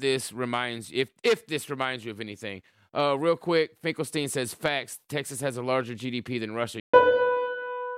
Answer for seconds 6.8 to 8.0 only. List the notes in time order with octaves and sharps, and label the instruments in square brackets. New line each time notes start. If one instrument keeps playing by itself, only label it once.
[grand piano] B4